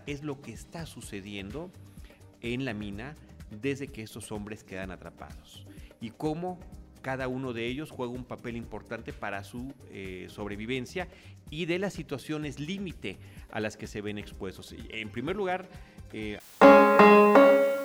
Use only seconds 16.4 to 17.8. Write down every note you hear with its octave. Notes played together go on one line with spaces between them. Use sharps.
G#3 C#4
G#3
C#4